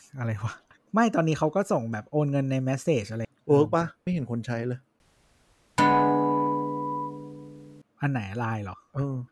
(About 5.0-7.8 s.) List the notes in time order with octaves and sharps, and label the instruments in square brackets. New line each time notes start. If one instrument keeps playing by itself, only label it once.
[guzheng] D3 G#3 B3 [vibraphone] B5